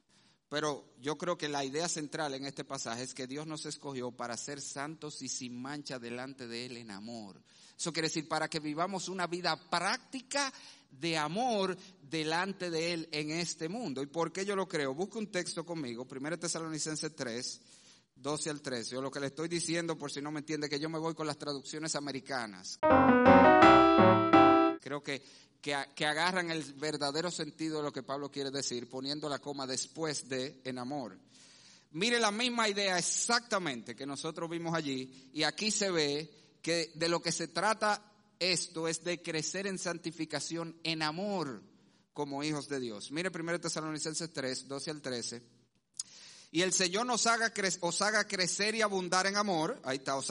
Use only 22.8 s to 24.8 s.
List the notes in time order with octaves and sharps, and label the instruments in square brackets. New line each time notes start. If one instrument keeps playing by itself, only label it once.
[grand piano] D#4
F#1 C4
B3
F#2 F#3 B3 C4
D#4 F#4
B1 E4 G4
A2 F#3
G1 E4 G4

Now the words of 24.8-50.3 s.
Creo que, que, que, agarran el verdadero sentido de lo que Pablo quiere decir, poniendo la coma después de en amor. Mire la misma idea exactamente que nosotros vimos allí, y aquí se ve que de lo que se trata esto es de crecer en santificación en amor como hijos de Dios. Mire 1 Tesalonicenses 3, 12 al 13 y el Señor nos haga os haga crecer y abundar en amor, ahí está, os